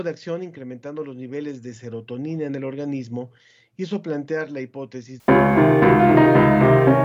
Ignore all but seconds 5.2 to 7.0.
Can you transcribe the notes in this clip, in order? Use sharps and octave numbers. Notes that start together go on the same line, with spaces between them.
C#2 C#4
C3 D#3
C#2 F#4
F4
C3 D#3
D#4
C#2
C3 D#3
C#4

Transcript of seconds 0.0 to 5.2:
de acción incrementando los niveles de serotonina en el organismo hizo plantear la hipótesis